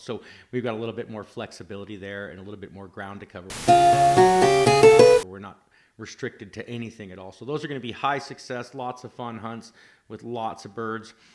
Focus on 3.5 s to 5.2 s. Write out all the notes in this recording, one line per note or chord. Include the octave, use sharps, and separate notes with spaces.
C#3 F4
C#3
F#3 F#4
C#3 G4
C#3 G#4
A4
C#3
B4